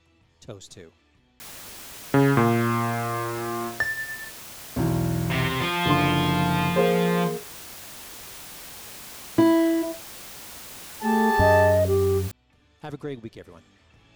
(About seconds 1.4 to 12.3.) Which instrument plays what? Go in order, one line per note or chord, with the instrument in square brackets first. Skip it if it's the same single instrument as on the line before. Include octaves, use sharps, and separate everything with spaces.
[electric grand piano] C#3
A#2
A6
[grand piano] B1 E2
[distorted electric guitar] C3
F3 F4
[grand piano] F#1 D3 C6
A#3 G#4 C5
[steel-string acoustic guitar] E4
[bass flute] A3 [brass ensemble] G4 G#4 A5
[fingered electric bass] F#2 [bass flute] D#5
[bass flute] G4